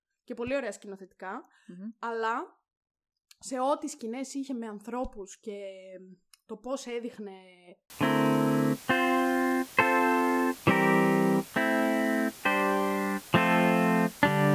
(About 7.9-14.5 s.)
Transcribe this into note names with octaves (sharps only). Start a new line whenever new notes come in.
D3 A3 C4 E4 A#4
C4 F4 C5
C4 F4 A4 C5
E3 G3 C4 G4 A#4
A3 C4 E4
G3 D4 G4 C5
F3 A3 C4 F4 A4
D3 G3 D4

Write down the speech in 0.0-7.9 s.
Και πολύ ωραία σκηνοθετικά. Μμμ. Αλλά σε ό,τι σκηνές είχε με ανθρώπους και το πώς έδειχνε